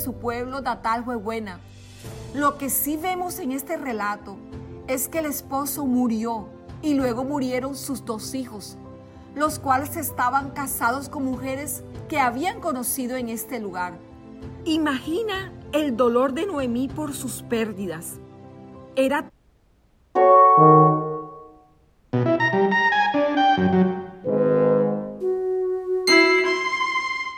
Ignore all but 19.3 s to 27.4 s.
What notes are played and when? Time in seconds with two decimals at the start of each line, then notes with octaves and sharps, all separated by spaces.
20.15 F#4 A4 C#5
20.58 D#3
22.13 B2
22.26 E4
22.40 A#5
22.53 G3
22.72 A#5
22.92 G#5
23.14 D4
23.37 G5
23.57 F#2
23.73 F#3
24.26 G#1 G#2 B4
25.21 F#4
26.07 E4 C7
26.46 C6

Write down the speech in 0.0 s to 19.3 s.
su pueblo natal fue buena. Lo que sí vemos en este relato es que el esposo murió y luego murieron sus dos hijos, los cuales estaban casados con mujeres que habían conocido en este lugar. Imagina el dolor de Noemí por sus pérdidas. Era